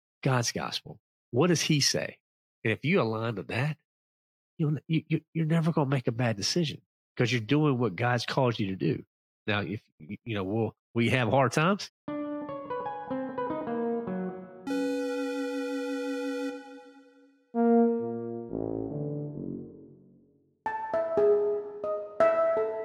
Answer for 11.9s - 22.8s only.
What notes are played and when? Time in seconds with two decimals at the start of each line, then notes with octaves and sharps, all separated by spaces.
12.08 D4
12.49 C#5
12.70 B4
12.86 G#5
13.11 C4
13.38 B4
13.50 D#4
13.67 A#3
14.07 F#3
14.67 C#4 B4
17.55 A#3
18.00 A#2
18.50 A1
18.91 D3
19.33 F#1
20.66 A5
20.94 E5
21.17 G#4
21.84 D#5
22.20 E5
22.57 A4